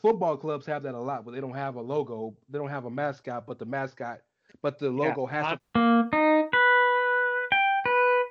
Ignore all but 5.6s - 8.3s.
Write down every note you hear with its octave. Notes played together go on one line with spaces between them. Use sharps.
A#3
D#4
B4
G5
B4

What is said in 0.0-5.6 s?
football clubs have that a lot, but they don't have a logo. They don't have a mascot, but the mascot, but the logo has